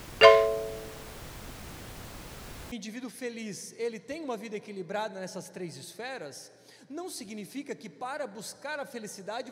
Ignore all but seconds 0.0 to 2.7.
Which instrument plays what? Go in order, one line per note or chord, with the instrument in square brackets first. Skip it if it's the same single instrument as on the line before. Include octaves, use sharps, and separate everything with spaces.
[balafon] A4 C#5 E5 C6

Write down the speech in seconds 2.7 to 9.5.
indivíduo feliz, ele tem uma vida equilibrada nessas três esferas, não significa que para buscar a felicidade